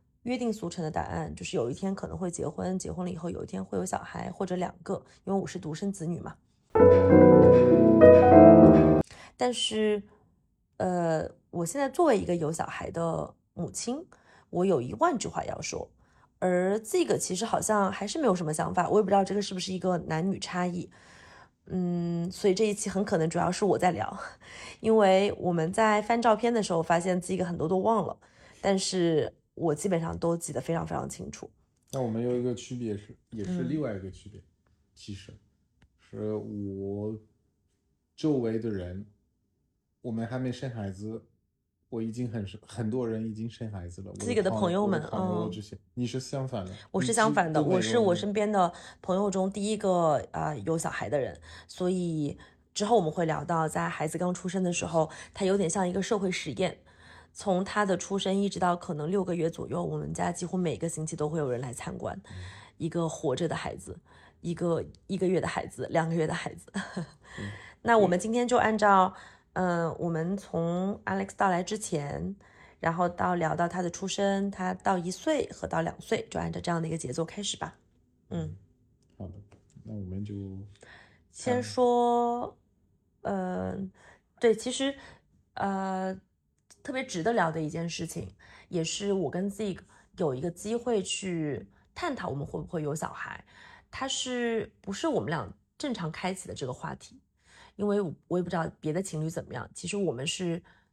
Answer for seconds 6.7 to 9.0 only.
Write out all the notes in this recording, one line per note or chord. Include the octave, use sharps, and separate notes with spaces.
A4
F#2 B4
D#3 F#3 B3 C5
B4
A4
B2 B4
A3 E4
F#2 B4 D#5
F#5
E3 A3 D#4 C5 E5
D#2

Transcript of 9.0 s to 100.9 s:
但是，呃，我现在作为一个有小孩的母亲，我有一万句话要说，而这个其实好像还是没有什么想法。我也不知道这个是不是一个男女差异。嗯，所以这一期很可能主要是我在聊，因为我们在翻照片的时候发现自己很多都忘了，但是我基本上都记得非常非常清楚。那我们有一个区别是，也是另外一个区别，其实是我周围的人，我们还没生孩子。我已经很很多人已经生孩子了，自己的朋友们，啊，这些你是相反的，我是相反的，我是我身边的朋友中第一个啊有小孩的人，所以之后我们会聊到，在孩子刚出生的时候，他有点像一个社会实验，从他的出生一直到可能六个月左右，我们家几乎每个星期都会有人来参观一个活着的孩子，一个一个月的孩子，两个月的孩子，那我们今天就按照。嗯，我们从 Alex 到来之前，然后到聊到他的出生，他到一岁和到两岁，就按照这样的一个节奏开始吧。嗯，好的，那我们就先说，呃，对，其实呃特别值得聊的一件事情，也是我跟 Zig 有一个机会去探讨我们会不会有小孩，它是不是我们俩正常开启的这个话题？因为我也不知道别的情侣怎么样，其实我们是